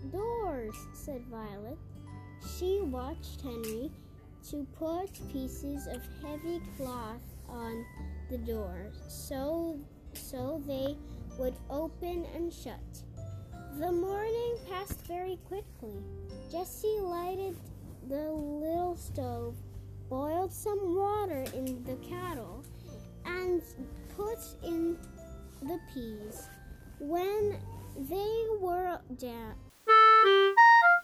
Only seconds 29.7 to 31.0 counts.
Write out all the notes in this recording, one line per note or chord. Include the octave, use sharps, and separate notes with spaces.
A4
G4
A#5
F5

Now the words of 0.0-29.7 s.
doors, said Violet. She watched Henry to put pieces of heavy cloth on the door so so they would open and shut. The morning passed very quickly. Jessie lighted the little stove, boiled some water in the kettle, and put in the peas. When they were da-